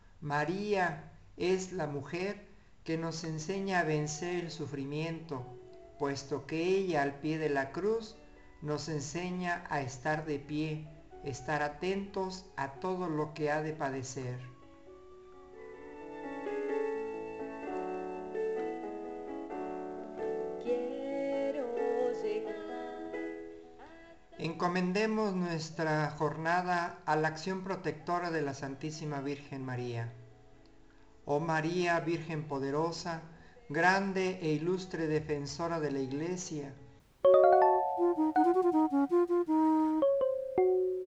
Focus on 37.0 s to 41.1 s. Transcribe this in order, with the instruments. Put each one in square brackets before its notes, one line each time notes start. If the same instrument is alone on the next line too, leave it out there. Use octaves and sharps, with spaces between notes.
[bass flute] F#4 [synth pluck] C#5
[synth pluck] D#5
F5
F#5
A5
[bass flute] F4
D#4
[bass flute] D#4 [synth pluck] F#5
[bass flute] F4
F#4
F4
D#4
C#4
F4
F4
D#4
[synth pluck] C#5
C5
F#4